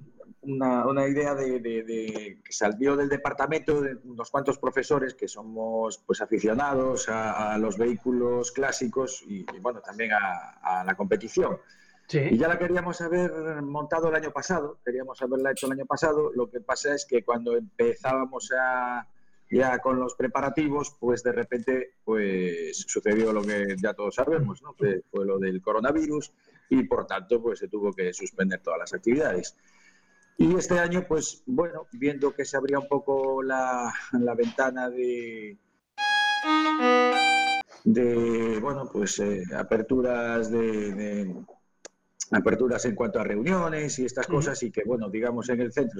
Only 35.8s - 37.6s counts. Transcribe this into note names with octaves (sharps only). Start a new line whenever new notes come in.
G#5
D#4
B3
G5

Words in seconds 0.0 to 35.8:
una, una idea de, de- de- que salió del departamento de unos cuantos profesores que somos pues aficionados a, a los vehículos clásicos y, y, bueno, también a, a la competición. Y ya la queríamos haber montado el año pasado, queríamos haberla hecho el año pasado. Lo que pasa es que cuando empezábamos a, ya con los preparativos, pues de repente pues sucedió lo que ya todos sabemos, ¿no? que fue lo del coronavirus y por tanto pues se tuvo que suspender todas las actividades. Y este año, pues bueno, viendo que se abría un poco la, la ventana de,